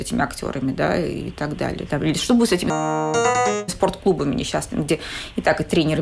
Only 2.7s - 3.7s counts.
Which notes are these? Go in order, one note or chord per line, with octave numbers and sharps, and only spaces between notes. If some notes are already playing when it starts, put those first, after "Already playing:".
Already playing: D#3 A#3
A#3
B3
B3
G#3